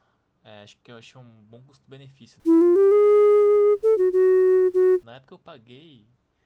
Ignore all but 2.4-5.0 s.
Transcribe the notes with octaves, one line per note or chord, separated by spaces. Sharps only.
E4
F4
G4
G#4
A4
F#4
F#4
F#4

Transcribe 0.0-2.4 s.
É, acho que eu achei um bom custo-benefício.